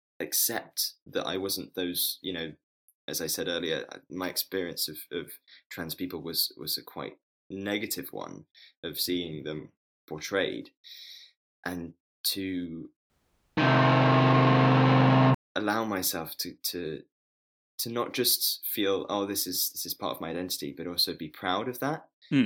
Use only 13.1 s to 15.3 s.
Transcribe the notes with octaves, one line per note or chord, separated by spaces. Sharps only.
C3 D#3